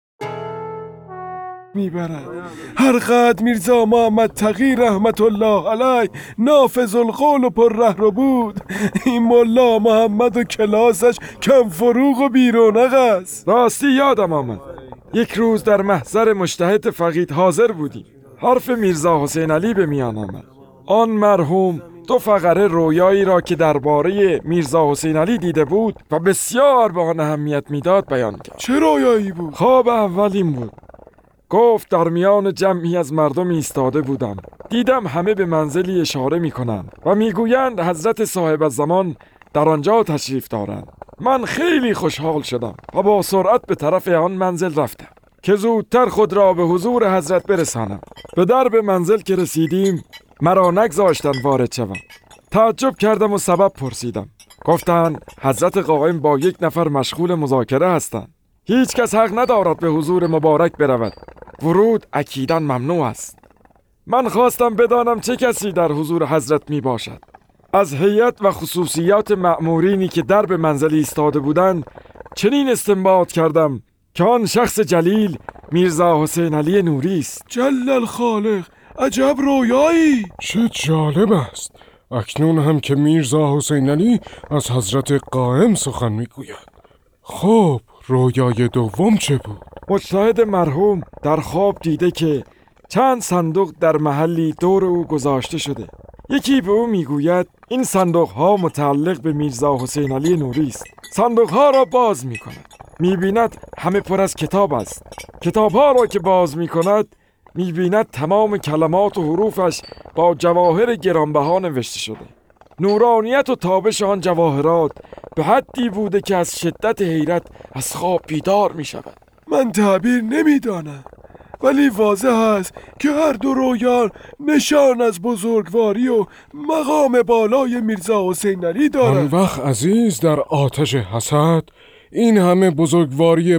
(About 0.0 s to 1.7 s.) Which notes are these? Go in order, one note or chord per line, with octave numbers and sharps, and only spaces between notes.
E2 B2 G#4 A4
F#4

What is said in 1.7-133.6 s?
می‌برد؟ هر قد میرزا محمد تقی رحمت الله علی نافذ القول و پر ره بود این ملا محمد و کلاسش کم فروغ و بیرونق است. راستی یادم آمد. یک روز در محضر مشتهد فقید حاضر بودیم. حرف میرزا حسین علی به میان آمد. آن مرحوم دو فقره رویایی را که درباره میرزا حسین علی دیده بود و بسیار به آن اهمیت می‌داد بیان کرد. چه رویایی بود؟ خواب اولین بود. گفت در میان جمعی از مردم ایستاده بودم. دیدم همه به منزلی اشاره می کنند و می‌گویند حضرت صاحب زمان در آنجا تشریف دارند. من خیلی خوشحال شدم و با سرعت به طرف آن منزل رفتم که زودتر خود را به حضور حضرت برسانم. به درب منزل که رسیدیم مرا نگذاشتن وارد شوم. تعجب کردم و سبب پرسیدم. گفتند حضرت قائم با یک نفر مشغول مذاکره هستند. هیچ کس حق ندارد به حضور مبارک برود. ورود اکیدا ممنوع است. من خواستم بدانم چه کسی در حضور حضرت می باشد. از هیئت و خصوصیات مأمورینی که در به منزلی ایستاده بودند چنین استنباط کردم که آن شخص جلیل میرزا حسین علی نوری است. جل الخالق عجب رویایی. چه جالب است. اکنون هم که میرزا حسین علی از حضرت قائم سخن می‌گوید. خب رویای دوم چه بود؟ مجتهد مرحوم در خواب دیده که چند صندوق در محلی دور او گذاشته شده. یکی به او می‌گوید این صندوق ها متعلق به میرزا حسین علی نوری است. صندوق ها را باز می کند می بیند همه پر از کتاب است. کتاب ها را که باز می کند می بیند تمام کلمات و حروفش با جواهر گرانبها نوشته شده. نورانیت و تابش آن جواهرات به حدی بوده که از شدت حیرت از خواب بیدار می شود من تعبیر نمی‌دانم ولی واضح است که هر دو رویان نشان از بزرگواری و مقام بالای میرزا حسین علی آن دارند وقت عزیز در آتش حسد این همه بزرگواری